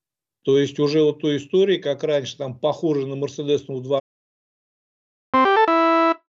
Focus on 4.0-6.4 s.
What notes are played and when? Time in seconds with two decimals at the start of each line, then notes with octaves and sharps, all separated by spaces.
5.34 C4
5.45 G4
5.56 A4
5.68 E4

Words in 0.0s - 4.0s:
То есть уже вот той истории, как раньше, там похоже на Мерседес, но в два